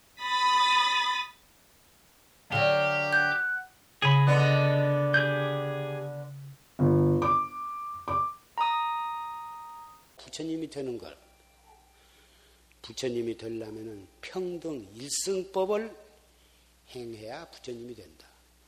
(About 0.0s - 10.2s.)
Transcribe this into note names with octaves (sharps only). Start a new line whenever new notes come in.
B5 D#6 A6 B6
D3 F#3 G4 F5
F#5 G6
C#3 G#4 B5 A#6 D7
D3 B3 D4 D#5
G4 G#4 G6
G1
D6
D6
A#5 D#6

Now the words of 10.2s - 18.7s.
부처님이 되는 것. 부처님이 되려면 평등 일승법을 행해야 부처님이 된다.